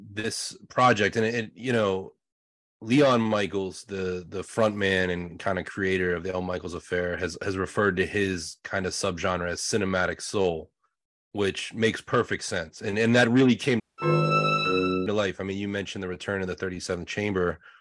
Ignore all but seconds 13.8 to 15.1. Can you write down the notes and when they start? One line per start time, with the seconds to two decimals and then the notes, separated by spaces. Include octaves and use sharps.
14.02 G#1 D#3 F4 B4 E6
14.65 F#2 A#4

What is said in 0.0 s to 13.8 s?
this project, and it, it you know, Leon Michels, the the front man and kind of creator of the El Michels Affair, has has referred to his kind of subgenre as cinematic soul, which makes perfect sense. And and that really came